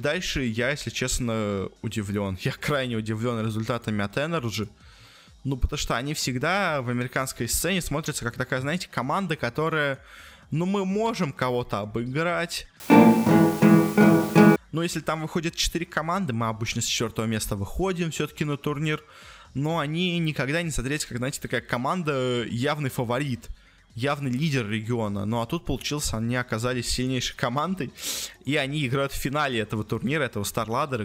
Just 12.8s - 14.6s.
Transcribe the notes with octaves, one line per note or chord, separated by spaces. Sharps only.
B1 A2 F3 A#3 D4
G#2 E3 G#3
G#2 E3 G#3
G#2 E3 G#3
E3 G#3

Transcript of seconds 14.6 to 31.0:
Но если там выходит 4 команды, мы обычно с четвертого места выходим все-таки на турнир но они никогда не смотрелись, как, знаете, такая команда явный фаворит, явный лидер региона. Ну а тут получился, они оказались сильнейшей командой, и они играют в финале этого турнира, этого Старладера,